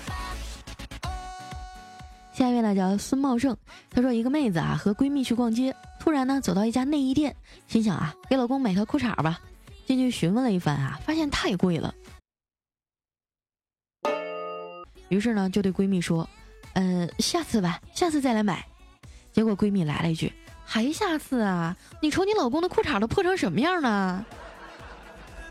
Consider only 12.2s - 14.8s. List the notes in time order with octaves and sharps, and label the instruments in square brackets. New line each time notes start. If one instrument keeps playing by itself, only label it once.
[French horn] F3 [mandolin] C#4 A4 D#5 [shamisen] D4 [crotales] D#6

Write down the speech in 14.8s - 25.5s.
于是呢，就对闺蜜说：“呃，下次吧，下次再来买。”结果闺蜜来了一句：“还下次啊？你瞅你老公的裤衩都破成什么样了？”